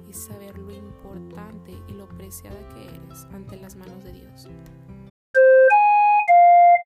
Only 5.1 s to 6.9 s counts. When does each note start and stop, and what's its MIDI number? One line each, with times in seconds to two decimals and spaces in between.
5.35 5.67 72
5.70 6.19 80
6.28 6.75 77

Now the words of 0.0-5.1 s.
y saber lo importante y lo preciada que eres ante las manos de Dios.